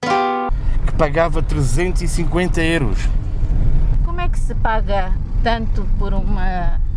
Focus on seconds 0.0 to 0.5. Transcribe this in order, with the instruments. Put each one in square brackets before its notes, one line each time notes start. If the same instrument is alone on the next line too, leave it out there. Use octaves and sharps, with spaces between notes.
[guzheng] B3
F4
G4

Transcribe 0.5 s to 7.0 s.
que pagava 350 euros. Como é que se paga tanto por uma